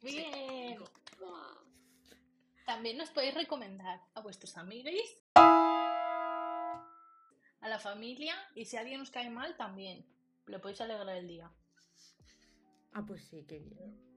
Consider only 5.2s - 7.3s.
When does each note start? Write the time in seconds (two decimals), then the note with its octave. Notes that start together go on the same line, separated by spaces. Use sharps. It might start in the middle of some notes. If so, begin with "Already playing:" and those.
5.36 E4 F5 G#5 B5 D#6 E6